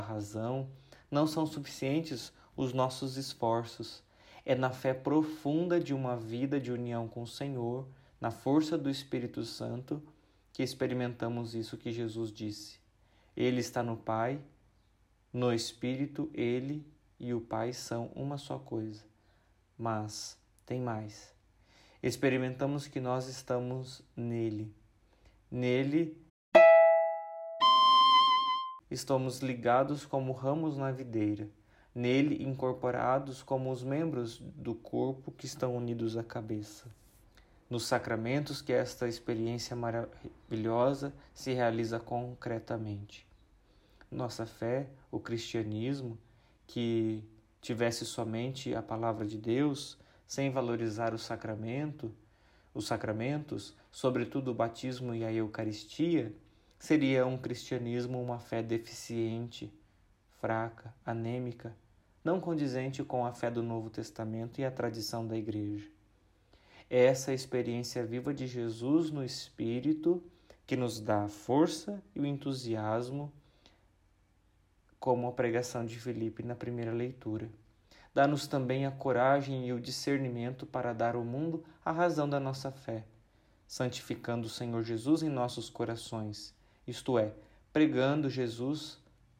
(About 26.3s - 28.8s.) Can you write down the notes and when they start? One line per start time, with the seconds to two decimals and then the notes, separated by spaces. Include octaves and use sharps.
26.55 E5 G#5
27.61 C6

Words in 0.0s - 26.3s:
razão, não são suficientes os nossos esforços. É na fé profunda de uma vida de união com o Senhor, na força do Espírito Santo, que experimentamos isso que Jesus disse. Ele está no Pai, no Espírito, ele e o Pai são uma só coisa. Mas tem mais. Experimentamos que nós estamos nele. Nele